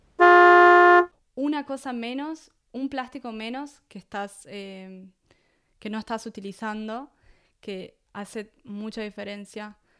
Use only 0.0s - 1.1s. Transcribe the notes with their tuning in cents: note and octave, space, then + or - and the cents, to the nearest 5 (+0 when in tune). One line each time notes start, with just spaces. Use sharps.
F4 +20 G#4 +0